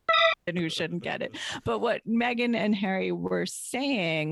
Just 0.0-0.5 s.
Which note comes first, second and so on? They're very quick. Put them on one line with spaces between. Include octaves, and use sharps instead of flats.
E5 D#6 D6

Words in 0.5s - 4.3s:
and who shouldn't get it. But what Meghan and Harry were saying